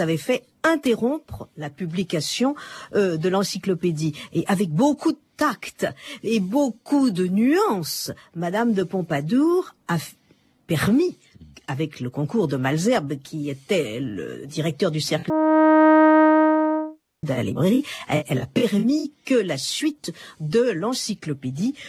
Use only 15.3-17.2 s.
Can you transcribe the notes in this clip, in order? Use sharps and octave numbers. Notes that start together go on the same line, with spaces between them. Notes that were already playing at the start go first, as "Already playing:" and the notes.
Already playing: D#4